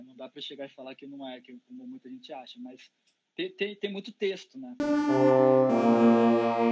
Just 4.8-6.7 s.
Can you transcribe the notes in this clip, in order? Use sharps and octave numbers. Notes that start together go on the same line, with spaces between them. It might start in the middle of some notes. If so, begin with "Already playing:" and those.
Already playing: D4
C3
A#2 A#3
A#2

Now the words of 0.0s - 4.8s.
Não dá para chegar e falar que não é, que como muita gente acha, mas tem, tem, tem muito texto, né?